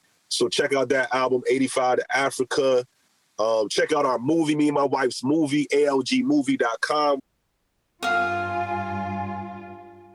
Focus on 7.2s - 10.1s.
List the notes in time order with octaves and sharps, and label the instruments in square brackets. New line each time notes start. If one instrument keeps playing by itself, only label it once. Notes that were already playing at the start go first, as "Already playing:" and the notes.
[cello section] G2 F4 [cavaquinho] F5 D#6 [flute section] G#5